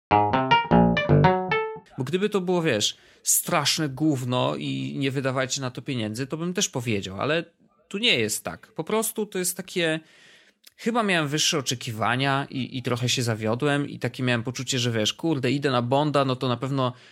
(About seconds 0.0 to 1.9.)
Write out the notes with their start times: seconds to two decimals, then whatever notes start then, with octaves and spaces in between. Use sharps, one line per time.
0.11 G#2
0.33 C3
0.51 A#4
0.71 A#1
0.97 D5
1.09 G1
1.24 F#3
1.51 A4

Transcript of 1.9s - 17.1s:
Bo gdyby to było, wiesz, straszne gówno i nie wydawać na to pieniędzy, to bym też powiedział, ale tu nie jest tak. Po prostu to jest takie chyba miałem wyższe oczekiwania i, i trochę się zawiodłem i takie miałem poczucie, że wiesz, kurde, idę na Bonda, no to na pewno